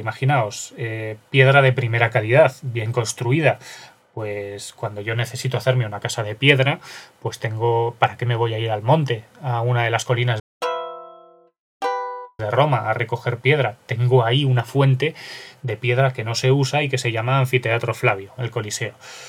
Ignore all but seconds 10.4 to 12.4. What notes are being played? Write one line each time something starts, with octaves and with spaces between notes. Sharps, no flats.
F3 B4 E5
G4 B4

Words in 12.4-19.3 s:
de Roma, a recoger piedra? Tengo ahí una fuente de piedra que no se usa y que se llama Anfiteatro Flavio, el Coliseo.